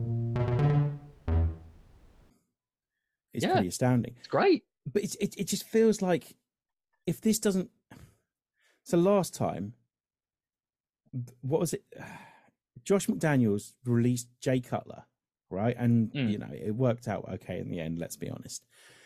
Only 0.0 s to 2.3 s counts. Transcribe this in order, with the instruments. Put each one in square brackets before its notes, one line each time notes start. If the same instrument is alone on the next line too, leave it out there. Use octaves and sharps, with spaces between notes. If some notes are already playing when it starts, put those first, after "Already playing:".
Already playing: [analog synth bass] A#2
B2
B2
D3
D3
E2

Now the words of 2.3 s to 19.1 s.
is Yeah. pretty astounding. It's great. But it, it it just feels like if this doesn't. So last time, what was it? Josh McDaniels released Jay Cutler, right? And Mm. you know it worked out okay in the end. Let's be honest.